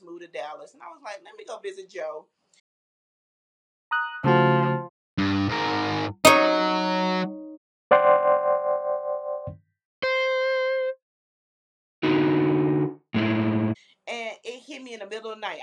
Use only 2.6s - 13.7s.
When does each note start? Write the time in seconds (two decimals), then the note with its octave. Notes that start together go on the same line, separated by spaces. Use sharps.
3.91 A#5 D#6 F#6
4.24 C#3 F3 A3 F#4
5.18 G2
5.49 G#2 A#4
6.25 F#3 D#4 C#5
7.91 C5 D5 F#5 G5 C6
10.03 C5
12.03 D3 D#4 F#4
13.14 A2 G#3 E4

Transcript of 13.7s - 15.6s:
And it hit me in the middle of the night.